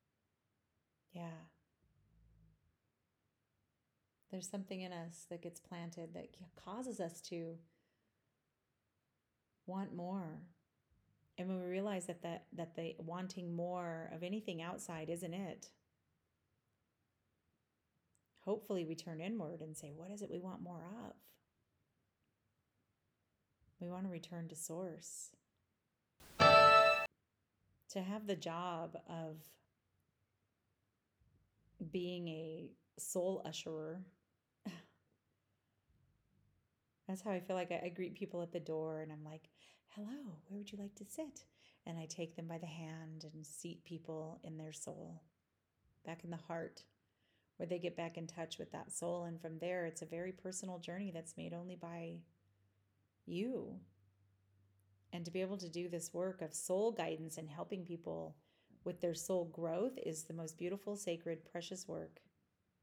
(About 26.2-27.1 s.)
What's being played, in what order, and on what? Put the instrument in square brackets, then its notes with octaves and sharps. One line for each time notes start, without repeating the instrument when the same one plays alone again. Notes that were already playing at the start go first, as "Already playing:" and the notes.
[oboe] A4 [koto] D5 G5 [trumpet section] E5 [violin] E6